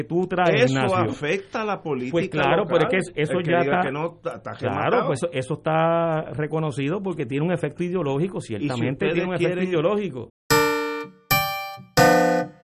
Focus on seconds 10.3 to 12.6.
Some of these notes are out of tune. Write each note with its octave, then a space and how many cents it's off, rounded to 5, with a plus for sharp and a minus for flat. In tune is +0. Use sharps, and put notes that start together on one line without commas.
D4 +5 A#4 -30
D5 +0 G5 +0
F3 +0 B3 +0 D4 +45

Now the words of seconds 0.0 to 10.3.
tú traes. Eso afecta a la política. Pues claro, pero es que eso ya está. claro, pues eso, está reconocido porque tiene un efecto ideológico, ciertamente tiene un efecto ideológico.